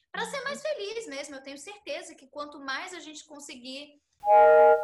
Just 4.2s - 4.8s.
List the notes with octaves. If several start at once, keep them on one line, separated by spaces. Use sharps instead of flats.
A#4 D#5 G#5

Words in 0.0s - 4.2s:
para ser mais feliz mesmo. Eu tenho certeza que quanto mais a gente conseguir